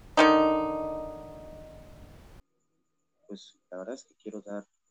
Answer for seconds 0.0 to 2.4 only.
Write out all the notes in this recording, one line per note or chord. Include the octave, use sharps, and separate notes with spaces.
D3 D#3 D#4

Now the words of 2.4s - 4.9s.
pues la verdad es que quiero dar